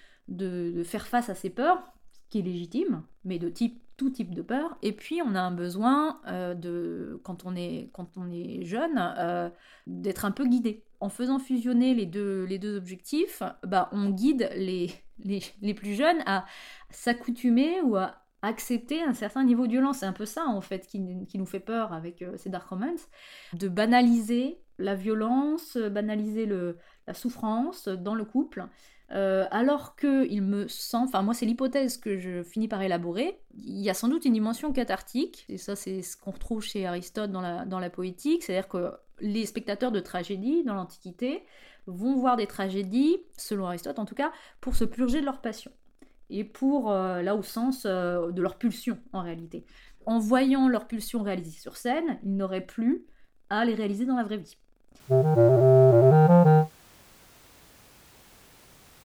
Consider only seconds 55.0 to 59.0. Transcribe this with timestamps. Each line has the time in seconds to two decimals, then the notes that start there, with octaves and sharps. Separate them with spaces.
55.10 C3
55.23 D#3
55.36 A#2
55.49 C3
55.56 A#2
55.60 C3
55.92 A#2
56.02 C3
56.11 D#3
56.28 F3
56.45 D#3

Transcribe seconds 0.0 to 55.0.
de, faire face à ces peurs, qui est légitime, mais de type tout type de peur. Et puis, on a un besoin euh, de, quand on est, quand on est jeune, euh, d'être un peu guidé. En faisant fusionner les deux, les deux objectifs, bah, on guide les, les, les plus jeunes à s'accoutumer ou à accepter un certain niveau de violence. C'est un peu ça, en fait, qui, qui nous fait peur avec euh, ces dark romance, de banaliser la violence, banaliser le, la souffrance dans le couple. Euh, alors que il me semble, enfin moi c'est l'hypothèse que je finis par élaborer, il y a sans doute une dimension cathartique, et ça c'est ce qu'on retrouve chez Aristote dans la, dans la poétique, c'est-à-dire que les spectateurs de tragédies dans l'Antiquité vont voir des tragédies, selon Aristote en tout cas, pour se purger de leur passion, et pour, euh, là au sens euh, de leur pulsion en réalité. En voyant leur pulsion réalisée sur scène, ils n'auraient plus à les réaliser dans la vraie vie.